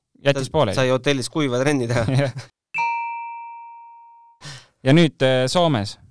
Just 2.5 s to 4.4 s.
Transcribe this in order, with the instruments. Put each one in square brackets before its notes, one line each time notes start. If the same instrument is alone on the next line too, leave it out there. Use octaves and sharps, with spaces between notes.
[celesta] A#5 D7 E7